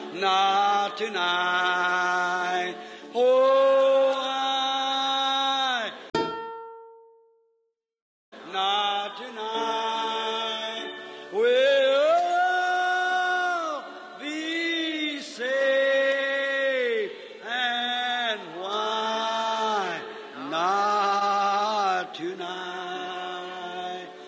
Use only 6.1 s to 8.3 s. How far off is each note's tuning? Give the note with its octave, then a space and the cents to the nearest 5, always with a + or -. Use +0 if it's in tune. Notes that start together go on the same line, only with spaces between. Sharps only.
A#4 -40